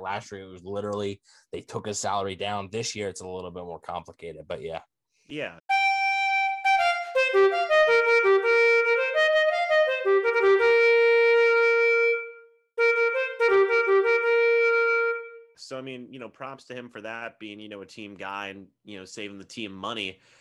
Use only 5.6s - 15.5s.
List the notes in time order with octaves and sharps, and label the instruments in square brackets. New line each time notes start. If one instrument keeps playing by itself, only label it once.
[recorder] G5
G5
F5
C5
G4
F5
D#5
A#4
A#4
G4
A#4
A#4
C5
D#5
D#5
D#5
F5
D#5
C5
G4
A#4
A#4
G4
A#4
A#4
A#4
C5
A#4
G4
A#4
G4
A#4
A#4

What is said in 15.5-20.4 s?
So I mean, you know, props to him for that being, you know, a team guy and you know saving the team money.